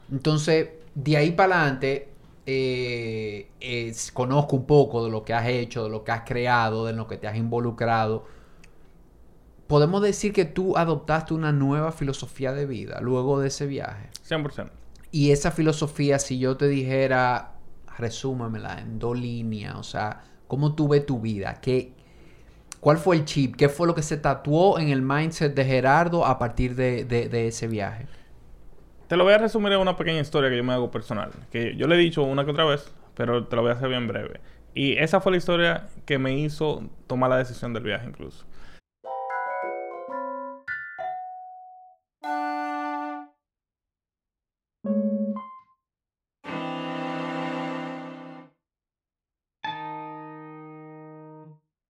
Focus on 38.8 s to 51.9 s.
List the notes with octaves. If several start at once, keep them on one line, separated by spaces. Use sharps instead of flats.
A#4 C5 E5 G5 A#5 B5
F#5 B5 E6 F#6 G#6 C7
C#5 D#5 F#5 C#7
F4 G#4 B4 C#7
C5 F5 C6
C4 C#5 B5 C6 F6 A6
F6 F#6 A6 B6
E5 F#5
D4 F#5 A5
G#3 A3 C#5
C6
D#3 E3 C4 D4
D#3 D#4 A5